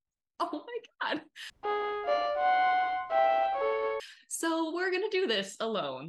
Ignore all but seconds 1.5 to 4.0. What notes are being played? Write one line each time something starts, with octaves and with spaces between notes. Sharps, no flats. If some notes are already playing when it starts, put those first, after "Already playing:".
G#4
D5 F5
F#5 C6
E5 G5
A4 C#5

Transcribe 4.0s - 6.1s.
So we're gonna do this alone.